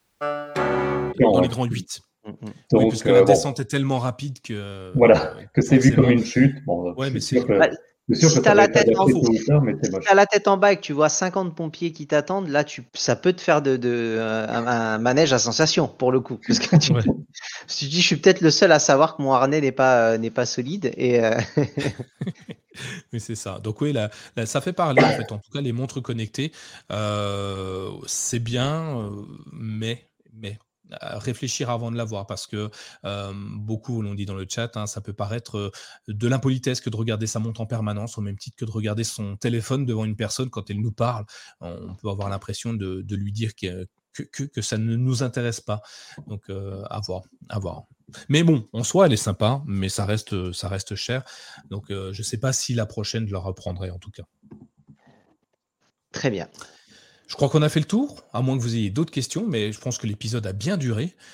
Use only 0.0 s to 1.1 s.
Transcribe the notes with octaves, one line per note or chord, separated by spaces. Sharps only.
D3
C#2 B2 B3 C#4 D4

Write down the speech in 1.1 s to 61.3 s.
Dans les grands 8. Mm, mm. Donc, parce que la euh, descente est tellement rapide que. Voilà, que c'est vu comme une chute. Bon, ouais, mais c'est. Que... Si tu as la tête en la tête en bas et que tu vois 50 pompiers qui t'attendent, là, tu, ça peut te faire de, de un, manège à sensation pour le coup. Parce que tu, dis, je suis peut-être le seul à savoir que mon harnais n'est pas n'est pas solide et. Euh, Mais c'est ça. Donc oui, là, ça fait parler en fait. En tout cas, les montres connectées, euh, c'est bien, euh, mais réfléchir avant de l'avoir parce que euh, beaucoup l'ont dit dans le chat, hein, ça peut paraître euh, de l'impolitesse que de regarder sa montre en permanence au même titre que de regarder son téléphone devant une personne quand elle nous parle. On peut avoir l'impression de, lui dire que, que, ça ne nous intéresse pas. Donc euh, à voir, à voir. Mais bon, en soi, elle est sympa, mais ça reste, ça reste cher. Donc je ne sais pas si la prochaine je la reprendrai en tout cas. Très bien. Je crois qu'on a fait le tour, à moins que vous ayez d'autres questions, mais je pense que l'épisode a bien duré.